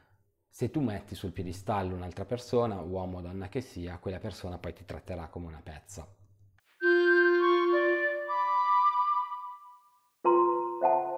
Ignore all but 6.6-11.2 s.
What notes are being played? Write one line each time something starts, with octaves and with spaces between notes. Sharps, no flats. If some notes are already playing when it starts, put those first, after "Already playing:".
F4 G6
C#6
D5
B5 D6
F4 B4 A#5 C6
C5 E5 F#5 A5